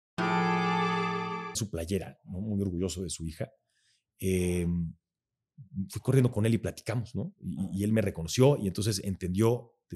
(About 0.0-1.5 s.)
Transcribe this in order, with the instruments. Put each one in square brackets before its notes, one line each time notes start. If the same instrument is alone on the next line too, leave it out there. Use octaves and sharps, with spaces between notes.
[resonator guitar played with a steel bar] A2 [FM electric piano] F3 [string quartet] G#4 A4 D6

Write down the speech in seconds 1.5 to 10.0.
su playera, muy orgulloso de su hija, eh, fui corriendo con él y platicamos, ¿no? Y, él me reconoció y entonces entendió